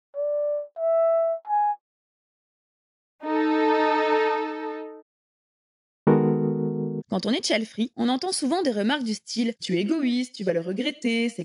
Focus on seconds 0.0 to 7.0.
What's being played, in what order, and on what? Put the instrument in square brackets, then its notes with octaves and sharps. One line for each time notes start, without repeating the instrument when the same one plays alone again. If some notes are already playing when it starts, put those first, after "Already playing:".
[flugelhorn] D5
E5
G#5
[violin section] D#4 A4
[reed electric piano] D#3 G#3 B3 F#4 A4 A#4